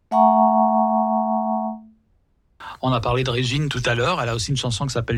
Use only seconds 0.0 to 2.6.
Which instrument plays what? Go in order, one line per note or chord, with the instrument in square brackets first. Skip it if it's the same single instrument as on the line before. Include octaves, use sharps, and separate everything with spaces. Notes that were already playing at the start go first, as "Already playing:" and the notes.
[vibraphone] A3 E5 F#5 G#5 A#5 C#6